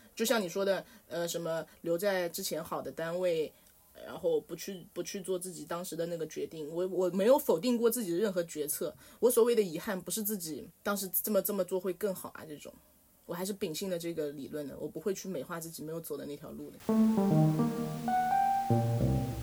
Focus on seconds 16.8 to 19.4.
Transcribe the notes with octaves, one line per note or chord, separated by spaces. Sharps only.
A3
G3
D#3
A#3
F#5
G5
A#2
C2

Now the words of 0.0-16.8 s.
就像你说的，呃，什么留在之前好的单位，然后不去不去做自己当时的那个决定，我我没有否定过自己的任何决策。我所谓的遗憾，不是自己当时这么这么做会更好啊这种，我还是秉性的这个理论的，我不会去美化自己没有走的那条路的。